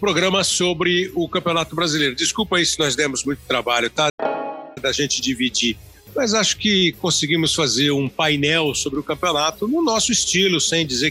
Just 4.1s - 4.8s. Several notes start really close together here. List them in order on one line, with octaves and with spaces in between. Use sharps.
E3 D#3 C#4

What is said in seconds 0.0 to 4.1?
Programa sobre o Campeonato Brasileiro. Desculpa aí se nós demos muito trabalho, tá?